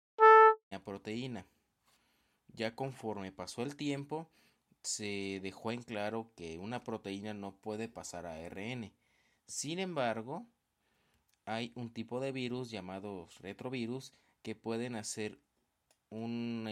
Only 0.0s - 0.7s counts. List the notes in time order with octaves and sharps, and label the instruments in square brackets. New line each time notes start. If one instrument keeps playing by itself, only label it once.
[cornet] A4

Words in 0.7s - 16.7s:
a proteína. Ya conforme pasó el tiempo, se dejó en claro que una proteína no puede pasar a ARN. Sin embargo, hay un tipo de virus llamados retrovirus que pueden hacer una